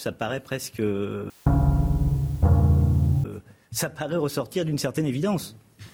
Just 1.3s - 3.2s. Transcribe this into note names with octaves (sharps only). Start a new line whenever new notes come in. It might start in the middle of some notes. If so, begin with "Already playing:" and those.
D1 A1 D2 C#3
E2 G2 A#2 C#3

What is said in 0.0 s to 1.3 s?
Ça paraît presque...